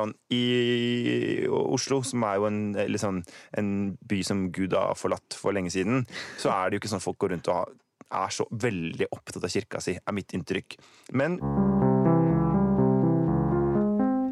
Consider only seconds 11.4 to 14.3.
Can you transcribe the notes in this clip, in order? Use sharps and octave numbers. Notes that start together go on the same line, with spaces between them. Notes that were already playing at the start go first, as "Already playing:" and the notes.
Already playing: C#2
G3
C3
E3
C#2
G3
C3
E3
C#2
F4
G#3
C4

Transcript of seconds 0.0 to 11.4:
sånn I Oslo, som er jo en, sånn, en by som Gud har forlatt for lenge siden, så er det jo ikke sånn folk går rundt og er så veldig opptatt av kirka si, er mitt inntrykk. Men